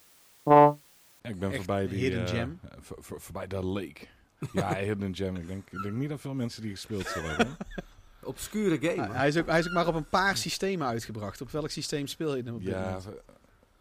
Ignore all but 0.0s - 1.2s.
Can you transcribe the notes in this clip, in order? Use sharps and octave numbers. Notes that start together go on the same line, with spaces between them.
D3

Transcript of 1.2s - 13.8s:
ik ben Echt voorbij die hidden eh, gem? voor- voor- voorbij de lake. ja, hidden gem. Ik denk, ik denk niet dat veel mensen die gespeeld zullen hebben. Obscure game. Ah, hij, is ook, hij is ook maar op een paar systemen uitgebracht. Op welk systeem speel je hem op dit ja, moment?